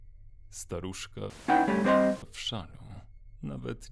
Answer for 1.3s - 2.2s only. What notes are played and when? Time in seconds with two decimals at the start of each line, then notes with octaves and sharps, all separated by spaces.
1.48 C#4 D#4 E4 B4 F#5 G5
1.67 G2 G3 A3 C#4
1.84 G3 C4 C5 D#5 C6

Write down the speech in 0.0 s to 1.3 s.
Staruszka